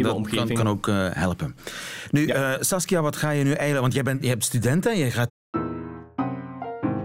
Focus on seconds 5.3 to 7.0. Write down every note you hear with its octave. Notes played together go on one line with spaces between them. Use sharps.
E2 A#2 B3 D#4 E6
F#2 C3 F#5 G5 B5 D#6
A#4 F5
E2 G#2 C3 D#3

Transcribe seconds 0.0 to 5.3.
dat omgeving. kan, kan ook eh, helpen. Nu, Ja. eh, Saskia, wat ga je nu eigenlijk... Want jij bent, je hebt studenten, je gaat